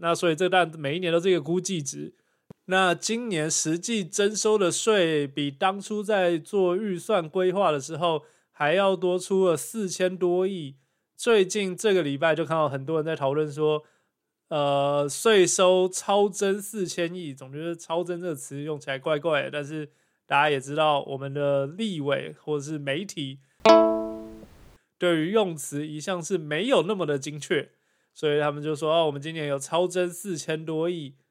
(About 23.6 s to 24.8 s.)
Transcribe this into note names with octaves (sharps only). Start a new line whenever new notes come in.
A3 E4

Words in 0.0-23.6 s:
那所以这但每一年都是一个估计值。那今年实际征收的税比当初在做预算规划的时候还要多出了四千多亿。最近这个礼拜就看到很多人在讨论说，呃，税收超增四千亿，总觉得“超增”这个词用起来怪怪的。但是大家也知道，我们的立委或者是媒体